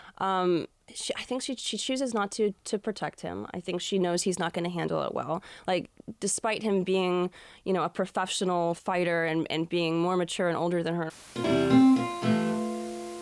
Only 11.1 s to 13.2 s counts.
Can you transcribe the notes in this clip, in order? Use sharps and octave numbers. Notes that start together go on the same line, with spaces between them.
F4
E2 C3 G3 E4
C4
F4
G2 E3 A3